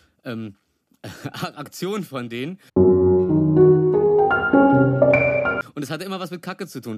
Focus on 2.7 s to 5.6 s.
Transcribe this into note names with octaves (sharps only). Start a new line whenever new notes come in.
F#2
D#3
F#4
G#4
G5
F6
C#4
C3
D5
D7
F6